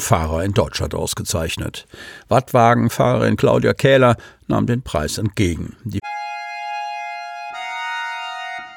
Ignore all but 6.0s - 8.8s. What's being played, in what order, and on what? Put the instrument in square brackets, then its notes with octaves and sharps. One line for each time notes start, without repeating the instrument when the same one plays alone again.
[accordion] F5 G#5
F5 F#5 A#5 D#6 F6